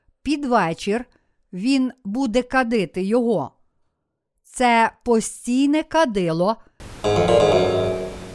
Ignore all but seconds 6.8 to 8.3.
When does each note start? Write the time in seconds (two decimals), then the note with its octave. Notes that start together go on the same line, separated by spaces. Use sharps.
7.04 G#2
7.16 F2
7.28 A#2
7.40 G#2
7.52 F#2